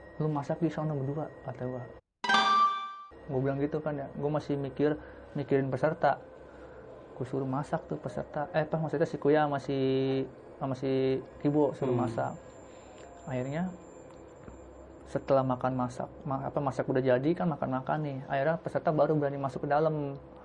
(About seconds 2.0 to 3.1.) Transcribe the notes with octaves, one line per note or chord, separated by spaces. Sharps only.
B5
G5
D6